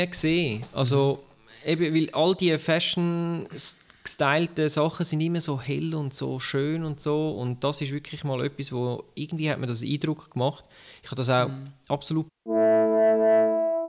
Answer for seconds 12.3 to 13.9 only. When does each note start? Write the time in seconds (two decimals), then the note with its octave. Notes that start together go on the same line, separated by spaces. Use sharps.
12.49 A3 E4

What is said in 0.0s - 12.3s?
gesehen. Also, eben, weil all die Fashion gestylten Sachen sind immer so hell und so schön und so und das ist wirklich mal etwas, wo irgendwie hat mir das Eindruck gemacht. Ich habe das auch absolut